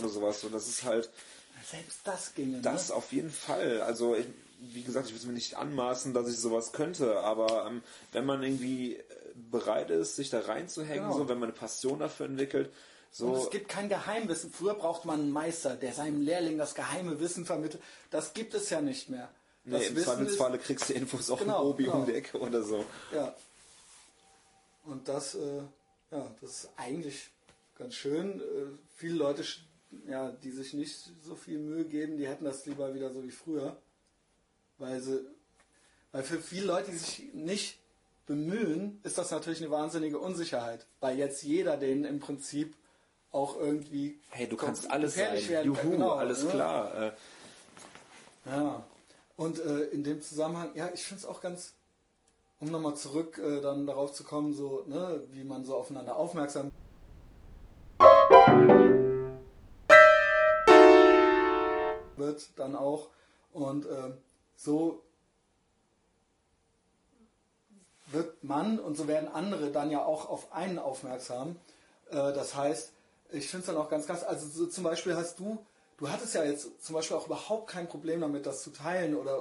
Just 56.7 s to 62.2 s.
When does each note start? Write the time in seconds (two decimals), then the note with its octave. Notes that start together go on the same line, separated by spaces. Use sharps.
58.00 C#5 D#5 E5 C6 C#6
58.30 G4 A#4 C5 F5 G5 B5
58.47 B2 D3
58.69 G3 B3 D4 F#4
58.87 C3
59.90 D5 D#5 E6 G6 A#6 B6
60.67 D#4 F4 F#4 A4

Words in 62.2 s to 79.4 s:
wird, dann auch. Und ähm, so wird man und so werden andere dann ja auch auf einen aufmerksam. Äh, das heißt, ich finde es dann auch ganz krass, also so zum Beispiel hast du, du hattest ja jetzt zum Beispiel auch überhaupt kein Problem damit, das zu teilen oder,